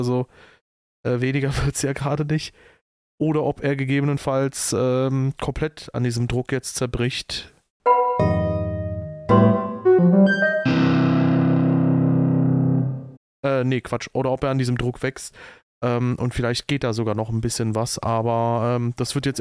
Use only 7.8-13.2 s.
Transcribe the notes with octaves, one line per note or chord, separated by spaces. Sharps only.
B4 F#5 B5
F2 G#2 D#3 G4 D#5
A2 G3 B3 F#4 B4 C6
F#4
F3
G3
G6
D#5
C3 E3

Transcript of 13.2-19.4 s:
Äh, nee, Quatsch. Oder ob er an diesem Druck wächst. Ähm, und vielleicht geht da sogar noch ein bisschen was, aber ähm, das wird jetzt